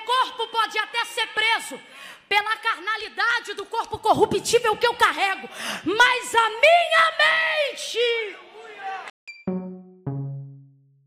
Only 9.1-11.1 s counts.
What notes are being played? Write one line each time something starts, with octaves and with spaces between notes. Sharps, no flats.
D7
F#3
C#3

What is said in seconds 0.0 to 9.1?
corpo pode até ser preso pela carnalidade do corpo corruptível que eu carrego, mas a minha mente.